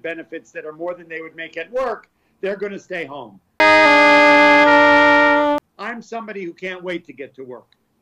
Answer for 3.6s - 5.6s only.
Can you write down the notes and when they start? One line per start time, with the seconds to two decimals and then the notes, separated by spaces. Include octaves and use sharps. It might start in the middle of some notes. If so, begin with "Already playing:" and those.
Already playing: D#4 G#4
3.85 D4
4.66 A#4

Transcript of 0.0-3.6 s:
benefits that are more than they would make at work, they're going to stay home.